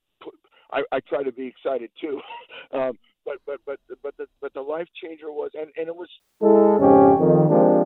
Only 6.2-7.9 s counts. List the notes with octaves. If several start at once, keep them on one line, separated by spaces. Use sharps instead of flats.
G#3 E4 A4
F2 G#2 C#3 F3 C#4 G4
F2 D#3
F3 G#3 A#3 C4 D4 G4